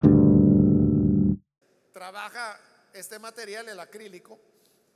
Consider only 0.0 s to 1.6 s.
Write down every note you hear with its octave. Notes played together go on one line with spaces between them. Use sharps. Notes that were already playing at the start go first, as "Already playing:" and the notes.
D#1 D2 G2